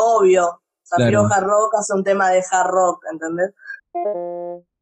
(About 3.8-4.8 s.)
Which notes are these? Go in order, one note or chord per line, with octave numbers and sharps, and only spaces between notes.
F4
G#3
F3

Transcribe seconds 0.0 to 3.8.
obvio. Zafiro Claro. Hard Rock hace un tema de hard rock, ¿entendés?